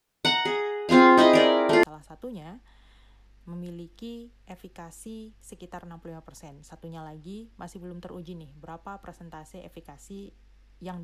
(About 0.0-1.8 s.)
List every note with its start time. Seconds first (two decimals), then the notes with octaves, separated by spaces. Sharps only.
0.25 F#5 A#5
0.45 G#4
0.89 C4 F4 G#4 F5
1.17 D#4 E4 G#4 D#5
1.33 A#4 D5
1.69 A3 F4